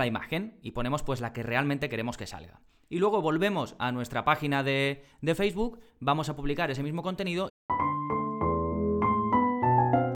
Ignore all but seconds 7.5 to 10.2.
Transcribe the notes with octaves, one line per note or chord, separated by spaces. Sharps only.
B5
D3 C6
A3 C6
E2 C6
G#3
A2 C6
B3 B5
B2 A5
G#5
C4 F5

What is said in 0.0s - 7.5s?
la imagen y ponemos pues la que realmente queremos que salga. Y luego volvemos a nuestra página de, de, Facebook, vamos a publicar ese mismo contenido